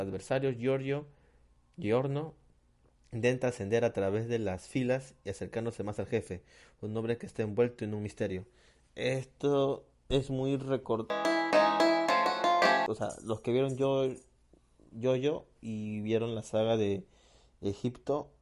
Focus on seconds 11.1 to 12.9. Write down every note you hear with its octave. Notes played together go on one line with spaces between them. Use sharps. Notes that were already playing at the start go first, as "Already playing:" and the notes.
Already playing: E3 G#3 C#4
E4
E3 G#3 C#4 D#4
E4
F3 A3 C#4 F4
F#4
F4
F3 A3 C#4 G4